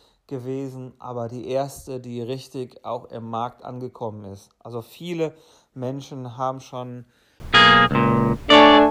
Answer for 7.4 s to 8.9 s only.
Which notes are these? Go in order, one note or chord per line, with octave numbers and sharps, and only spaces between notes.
B1 A#3 G#4
C#2 A#2
A3 D4 C#5 D5 G#5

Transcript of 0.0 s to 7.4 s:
gewesen, aber die erste, die richtig auch im Markt angekommen ist. Also viele Menschen haben schon